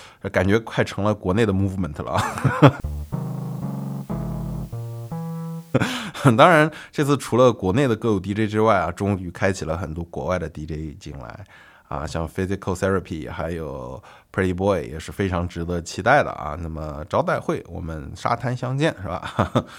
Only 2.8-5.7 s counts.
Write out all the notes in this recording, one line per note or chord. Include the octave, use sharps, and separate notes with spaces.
D2
C3 D#3 F#3
C#3 F#3 G#3
G#1 C3 E3 G#3
A#2
E3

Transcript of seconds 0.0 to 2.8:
感觉快成了国内的 movement 了。